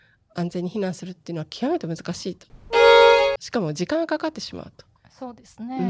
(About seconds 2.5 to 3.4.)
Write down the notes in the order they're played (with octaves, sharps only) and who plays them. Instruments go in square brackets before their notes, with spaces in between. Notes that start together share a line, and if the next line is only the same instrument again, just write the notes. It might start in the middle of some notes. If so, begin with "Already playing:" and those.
[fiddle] G#4 C#5 [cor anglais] A#4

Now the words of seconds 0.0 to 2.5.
安全に避難するっていうのは極めて難しいと。